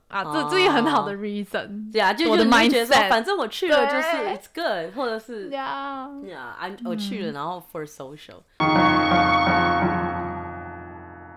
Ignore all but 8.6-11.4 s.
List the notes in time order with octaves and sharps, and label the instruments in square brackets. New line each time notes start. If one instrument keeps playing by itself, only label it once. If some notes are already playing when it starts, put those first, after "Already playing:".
Already playing: [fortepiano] F2 D#3 [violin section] C#6
[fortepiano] F2
F2
F2
F2